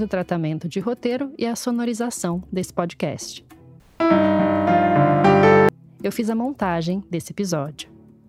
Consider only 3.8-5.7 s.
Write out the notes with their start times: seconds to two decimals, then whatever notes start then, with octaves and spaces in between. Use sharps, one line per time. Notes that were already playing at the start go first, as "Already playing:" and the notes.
4.00 E4
4.10 G2 D#4
4.39 G2
4.67 F3 F4
4.96 D3
5.24 G2 G4
5.43 A4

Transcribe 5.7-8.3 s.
eu fiz a montagem desse episódio.